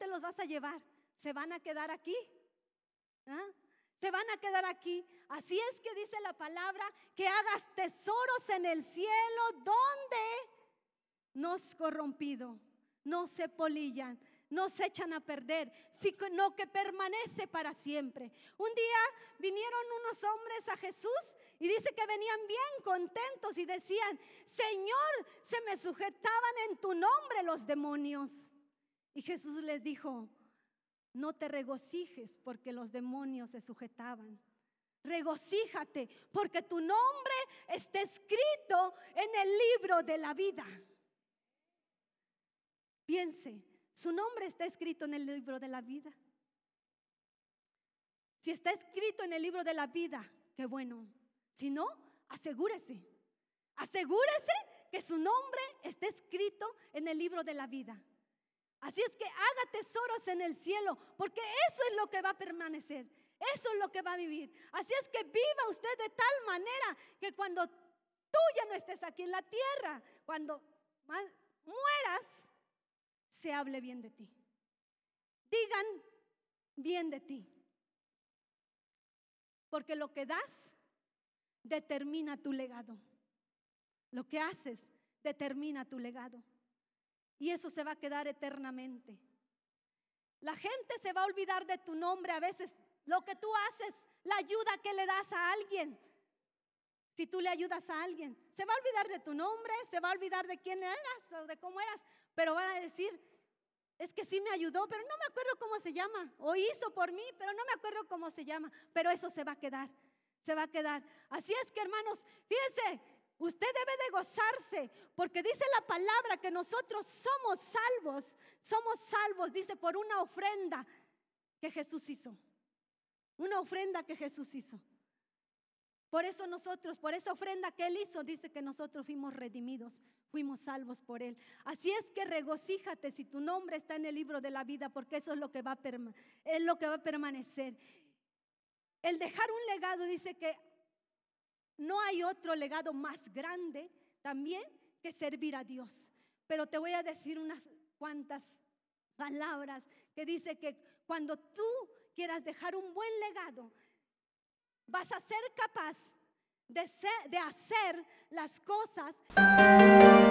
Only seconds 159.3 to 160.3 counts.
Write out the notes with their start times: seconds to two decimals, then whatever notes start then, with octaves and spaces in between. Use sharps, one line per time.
159.37 G3 G5
159.58 G#3 G4
159.79 A#3 G4
160.00 A#3 D5